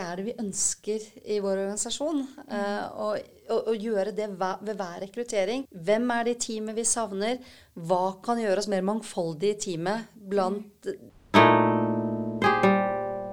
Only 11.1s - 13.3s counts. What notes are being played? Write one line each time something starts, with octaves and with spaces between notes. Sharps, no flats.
A#2 A3 D#4 E4
G4 G#4 C5
G3